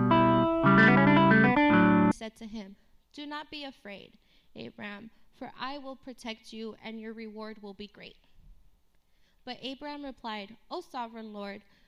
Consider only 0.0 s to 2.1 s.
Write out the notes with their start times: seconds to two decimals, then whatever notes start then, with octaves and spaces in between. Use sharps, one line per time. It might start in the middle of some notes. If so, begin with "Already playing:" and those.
Already playing: B2 G3
0.11 E4
0.63 C#3 G3
0.78 A3
0.88 B3
0.97 C#4
1.07 D4
1.16 E4
1.31 A3
1.44 B3
1.56 D4
1.70 A2 F#3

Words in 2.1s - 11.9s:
said to him, Do not be afraid, Abram, for I will protect you, and your reward will be great. But Abram replied, O sovereign Lord,